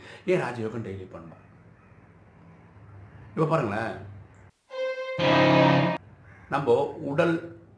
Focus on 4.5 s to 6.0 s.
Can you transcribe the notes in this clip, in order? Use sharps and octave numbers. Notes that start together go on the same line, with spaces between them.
C5
C#3 F3 D#4 E4 C5 D5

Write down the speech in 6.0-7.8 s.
நம்ம உடல்